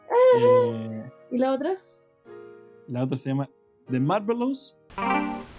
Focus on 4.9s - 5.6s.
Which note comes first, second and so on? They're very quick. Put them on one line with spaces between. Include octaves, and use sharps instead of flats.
G3 A#3 C4 G4 D4